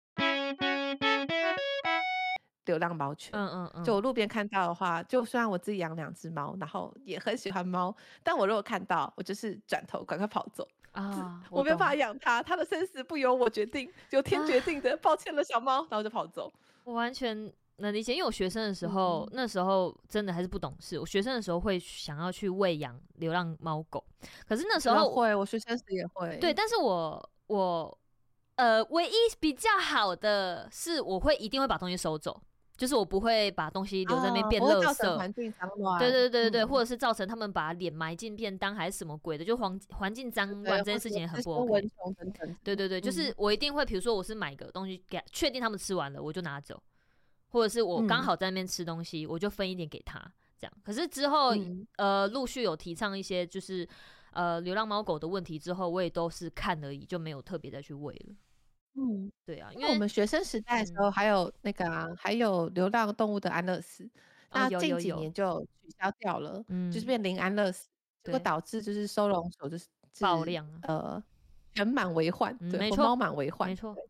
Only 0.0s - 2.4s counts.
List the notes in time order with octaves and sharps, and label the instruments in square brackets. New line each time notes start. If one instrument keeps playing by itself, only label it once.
[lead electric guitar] C#4 [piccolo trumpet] E4
[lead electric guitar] C#4 [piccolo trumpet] F#4
[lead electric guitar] C#4 [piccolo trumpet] A4
[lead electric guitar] E4
[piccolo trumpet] F#4
[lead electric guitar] C#5
[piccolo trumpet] E4 [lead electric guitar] F#5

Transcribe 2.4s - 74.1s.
流浪猫犬。嗯嗯嗯。就我路边看到的话，就虽然我自己养两只猫，然后也很喜欢猫，但我如果看到，我就是转头赶快跑走。啊，我没有办法养它，它的生死不由我决定，由天决定的。啊、抱歉了，小猫，然后就跑走。我完全能理解，因为我学生的时候，嗯、那时候真的还是不懂事。我学生的时候会想要去喂养流浪猫狗，可是那时候会，我学生时也会。对，但是我我呃，唯一比较好的是，我会一定会把东西收走。就是我不会把东西留在那边变垃圾，环境脏乱。对对对对对，嗯、或者是造成他们把脸埋进便当还是什么鬼的，就环环境脏乱这件事情也很不 OK。对对对，就是我一定会，比如说我是买个东西给，确定他们吃完了我就拿走，或者是我刚好在那边吃东西，我就分一点给他这样。可是之后、嗯、呃陆续有提倡一些就是呃流浪猫狗的问题之后，我也都是看而已，就没有特别再去喂了。嗯，对啊，因为我们学生时代的时候还有那个还有流浪动物的安乐死，那近几年就取消掉了，嗯，就是变零安乐死，结果导致就是收容所就是爆量，呃，人满为患，嗯、对，猫满为患，没错，